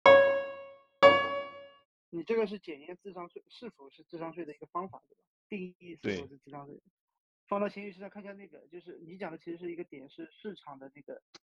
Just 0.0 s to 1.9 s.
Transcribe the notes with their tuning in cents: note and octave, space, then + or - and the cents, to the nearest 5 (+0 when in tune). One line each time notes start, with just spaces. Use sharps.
C#5 -10
C#5 +25